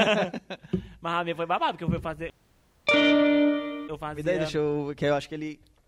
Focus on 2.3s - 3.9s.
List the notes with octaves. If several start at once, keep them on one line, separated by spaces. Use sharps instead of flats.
D4 A#4 D5 D#5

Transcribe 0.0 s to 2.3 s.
Mas a minha foi babado, porque eu fui fazer.